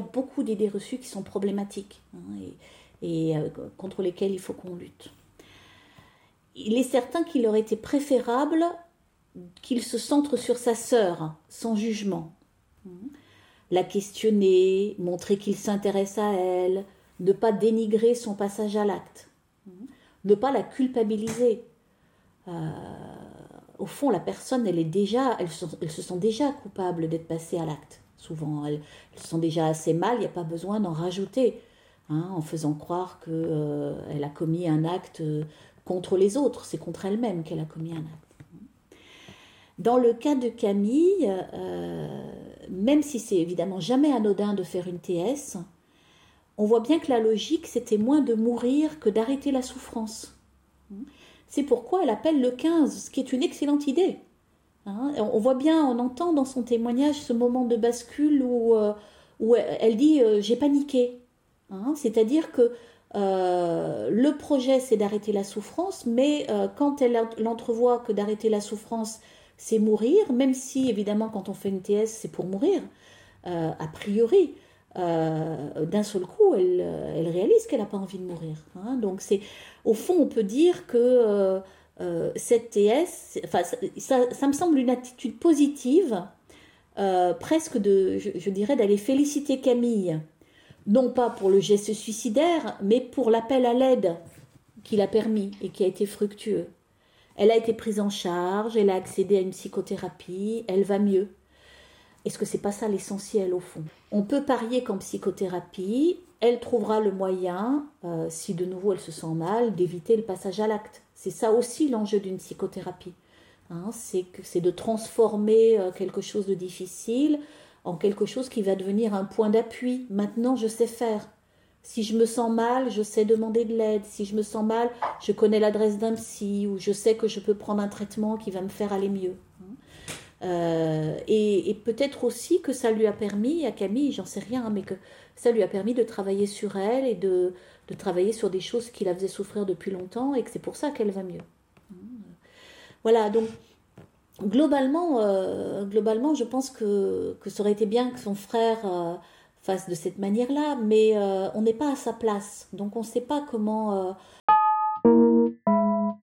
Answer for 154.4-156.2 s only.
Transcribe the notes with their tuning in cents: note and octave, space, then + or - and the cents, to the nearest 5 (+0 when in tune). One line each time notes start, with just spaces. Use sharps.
A5 -40 D#6 +0
A#3 +0 E4 -5 A#4 +0
G#3 +0 E5 +25 B5 +0